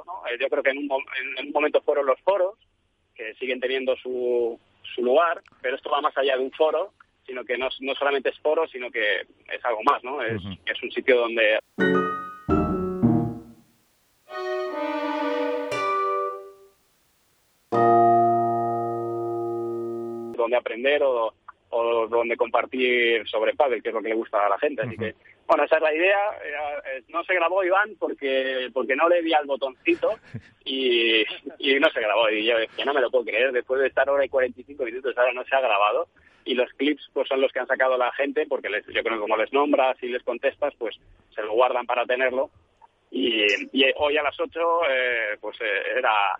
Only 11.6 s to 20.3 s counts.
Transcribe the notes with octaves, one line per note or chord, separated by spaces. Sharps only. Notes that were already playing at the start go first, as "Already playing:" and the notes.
C#3 F#3 A4 F#6 A#6
D#6
F1 D#2 G4 E6
F#3
C2 A#2 D#3
F#4 D#5
D4 D#4 B4
G4 B4 D5
A#2 D#5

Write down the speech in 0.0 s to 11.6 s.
¿no? Eh, yo creo que en un, en un, momento fueron los foros, que siguen teniendo su, su lugar, pero esto va más allá de un foro, sino que no, no solamente es foro, sino que es algo más, ¿no? Es, uh -huh. es un sitio donde,